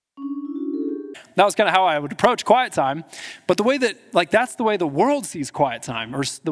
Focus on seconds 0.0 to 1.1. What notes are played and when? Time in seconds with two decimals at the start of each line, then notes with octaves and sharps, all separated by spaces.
0.17 C#4
0.22 D4
0.45 E4
0.56 F#4
0.74 A4
0.82 G#4
0.89 G4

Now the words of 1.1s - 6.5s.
that was kind of how I would approach quiet time. But the way that, like, that's the way the world sees quiet time, or the